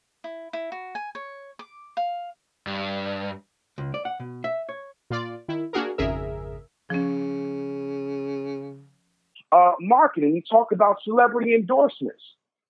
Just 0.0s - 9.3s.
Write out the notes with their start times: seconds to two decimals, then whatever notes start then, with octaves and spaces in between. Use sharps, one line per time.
0.24 E4
0.53 E4
0.72 F#4
0.95 G#5
1.15 C#5
1.59 D6
1.97 F5
2.67 G2
3.78 C#2
3.94 D5
4.05 F#5
4.20 B2
4.44 E5
4.69 C#5
5.10 A#2 F4 D5
5.48 D#3 E4
5.73 A#3 D4 F#4 G#4 A#4
5.98 G#1 F2 C#3 G#4 A#4 E5
6.90 C#3 F3 C#4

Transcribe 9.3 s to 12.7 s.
uh, marketing. We talk about celebrity endorsements.